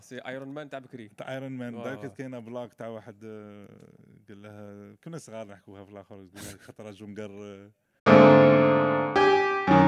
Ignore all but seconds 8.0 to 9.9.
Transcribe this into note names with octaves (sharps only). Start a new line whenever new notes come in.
G#2 D3 A3 A#3 C4
G4 G#5
F#2 D#3